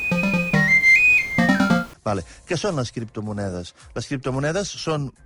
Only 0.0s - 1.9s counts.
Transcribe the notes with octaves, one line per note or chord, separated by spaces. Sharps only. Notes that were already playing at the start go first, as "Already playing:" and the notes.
Already playing: D#7
F3
G3
F3
D#3 G3 A#6
C7
C7
D#7
C7
F3 A#3 A#6
G3 C4
G6
G3 C4 F6
F3 A#3